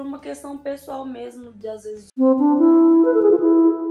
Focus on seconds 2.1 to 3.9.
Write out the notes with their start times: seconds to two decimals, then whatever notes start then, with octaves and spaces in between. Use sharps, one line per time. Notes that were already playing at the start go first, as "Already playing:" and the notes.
2.18 C4
2.39 D4
2.59 E4
3.05 B4
3.14 A4
3.22 G#4
3.31 F4
3.40 E4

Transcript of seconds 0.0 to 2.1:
uma questão pessoal mesmo, de às vezes